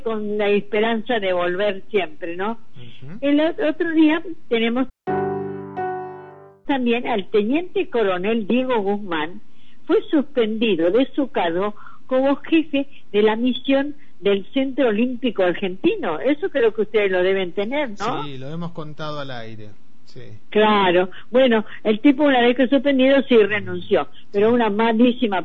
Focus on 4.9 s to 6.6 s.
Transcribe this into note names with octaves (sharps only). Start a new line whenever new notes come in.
G2 D3 G3 F#4
F#4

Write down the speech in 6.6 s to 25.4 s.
también al teniente coronel Diego Guzmán, fue suspendido de su cargo como jefe de la misión del Centro Olímpico Argentino. Eso creo que ustedes lo deben tener, ¿no? Sí, lo hemos contado al aire. Claro, bueno, el tipo una vez que suspendido sí renunció, pero una malísima